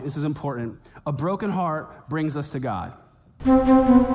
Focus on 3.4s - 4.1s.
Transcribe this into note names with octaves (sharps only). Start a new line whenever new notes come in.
C4
C4
B3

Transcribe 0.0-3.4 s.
This is important. A broken heart brings us to God.